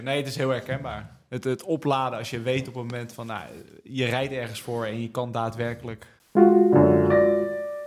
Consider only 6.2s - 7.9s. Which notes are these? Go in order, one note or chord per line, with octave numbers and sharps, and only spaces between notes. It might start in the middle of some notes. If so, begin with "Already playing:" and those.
G#3 F4 F#4
F#2 D3
D5 A#6